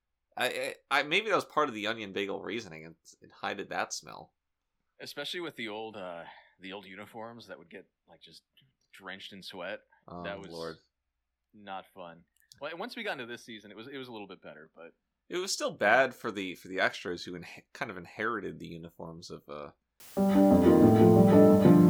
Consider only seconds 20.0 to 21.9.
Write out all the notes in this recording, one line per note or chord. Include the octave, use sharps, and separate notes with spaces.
G3
D4 G4
F2
D#3 A#3 F4
A2
F3 A3
G3
D4 A4 D#5
G2
D3 F3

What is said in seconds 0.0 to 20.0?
I, I, I maybe that was part of the onion bagel reasoning. It, it hided that smell. especially with the old uh the old uniforms that would get like just drenched in sweat Oh That was- lord. not fun well once we got into this season it was it was a little bit better but It was still bad for the for the extras who in, kind of inherited the uniforms of uh,